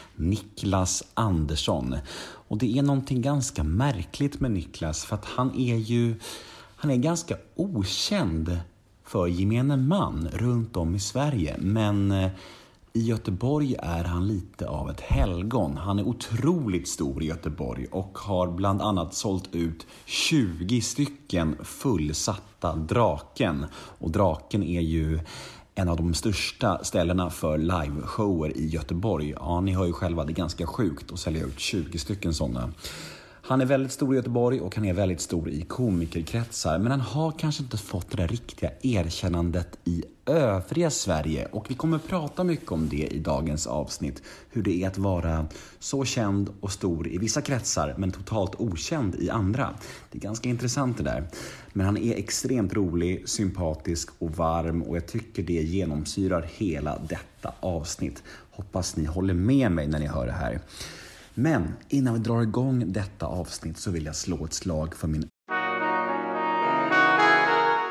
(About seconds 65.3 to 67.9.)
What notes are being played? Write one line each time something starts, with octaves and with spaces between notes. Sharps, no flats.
A#2 F#3 A#3 D#4 F#4
D#4
C#4
D#4
C#3 E3 A#3
D#4 F#4
E4 G#4
F#4 A#4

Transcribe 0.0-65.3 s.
Niklas Andersson. Och det är någonting ganska märkligt med Niklas för att han är ju han är ganska okänd för gemene man runt om i Sverige. Men eh, i Göteborg är han lite av ett helgon. Han är otroligt stor i Göteborg och har bland annat sålt ut 20 stycken fullsatta Draken. Och Draken är ju en av de största ställena för liveshower i Göteborg. Ja, ni hör ju själva, det är ganska sjukt att sälja ut 20 stycken sådana. Han är väldigt stor i Göteborg och han är väldigt stor i komikerkretsar. Men han har kanske inte fått det där riktiga erkännandet i övriga Sverige. Och vi kommer prata mycket om det i dagens avsnitt. Hur det är att vara så känd och stor i vissa kretsar men totalt okänd i andra. Det är ganska intressant det där. Men han är extremt rolig, sympatisk och varm och jag tycker det genomsyrar hela detta avsnitt. Hoppas ni håller med mig när ni hör det här. Men innan vi drar igång detta avsnitt så vill jag slå ett slag för min